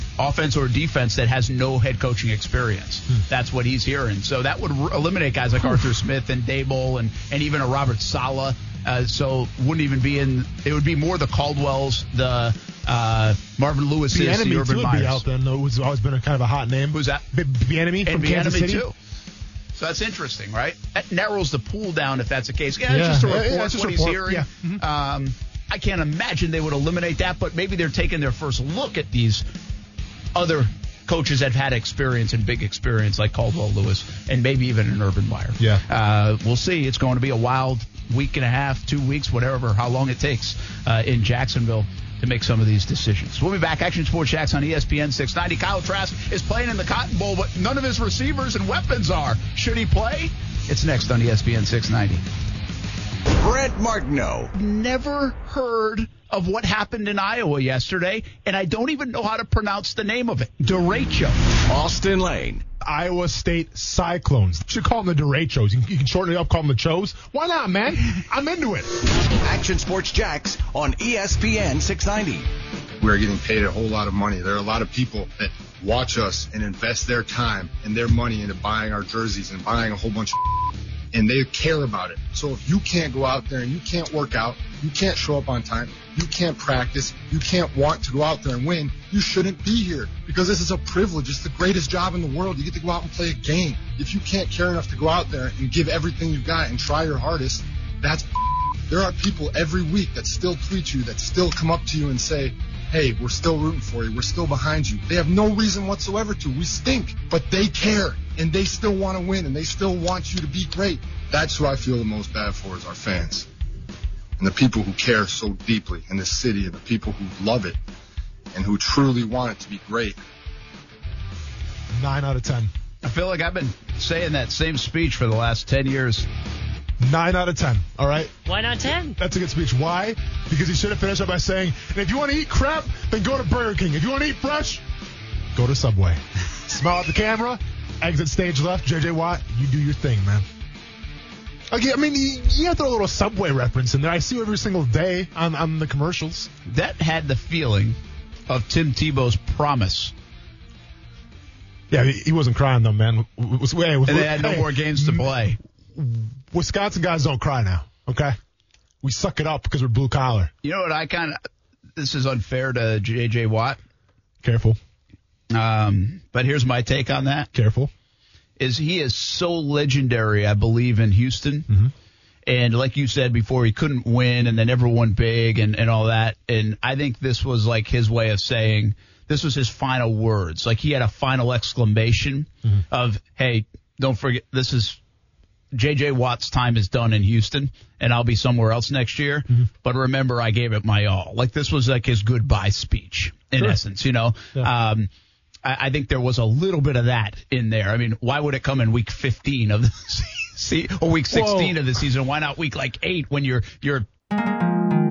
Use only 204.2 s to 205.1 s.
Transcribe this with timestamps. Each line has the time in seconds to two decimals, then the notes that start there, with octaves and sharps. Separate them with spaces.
204.31 G#3
204.38 A#3
204.46 G#3
204.60 F3
204.91 D#3